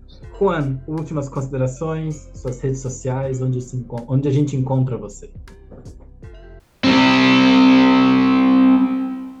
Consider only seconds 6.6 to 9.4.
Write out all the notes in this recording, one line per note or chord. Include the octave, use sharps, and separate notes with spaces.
G3 C4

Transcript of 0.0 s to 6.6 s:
Juan, últimas considerações, suas redes sociais, onde, se, onde a gente encontra você.